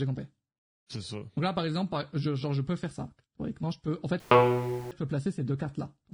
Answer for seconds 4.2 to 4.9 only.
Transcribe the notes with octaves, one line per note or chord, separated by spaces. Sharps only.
B2